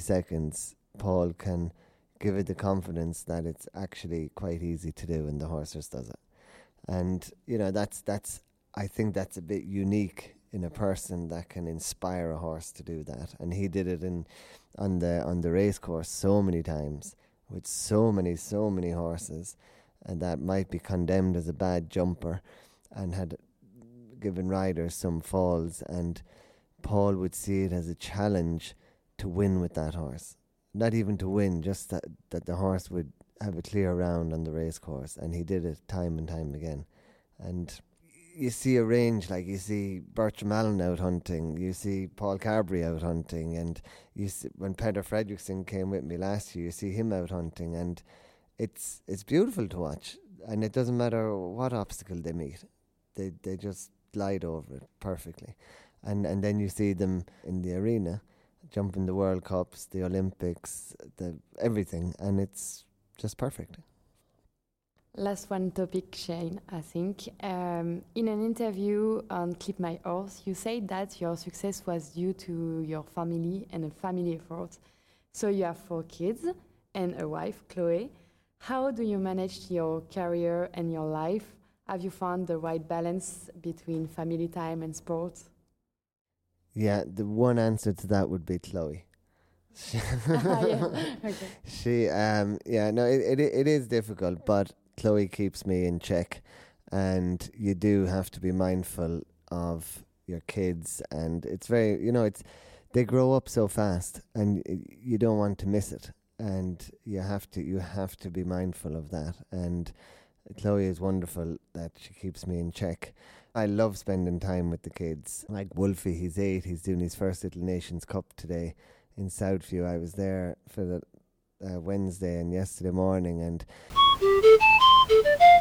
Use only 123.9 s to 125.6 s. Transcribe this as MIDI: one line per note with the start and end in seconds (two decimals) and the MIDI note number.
123.96 124.13 85
124.21 124.39 67
124.42 124.55 69
124.60 124.79 81
124.80 125.02 84
125.09 125.20 69
125.24 125.34 74
125.39 125.56 77